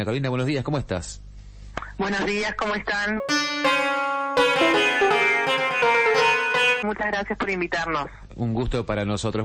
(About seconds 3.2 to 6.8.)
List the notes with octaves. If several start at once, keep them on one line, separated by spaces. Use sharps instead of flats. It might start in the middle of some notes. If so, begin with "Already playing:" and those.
Already playing: C#5
D4
C#4 C5
C#4 B4
C4
E4
B3 G#4
G4
A#3 G#4
C4
C4
B3
A#3 A#4
A#4
A4
C4
B3 A#4
B3 B4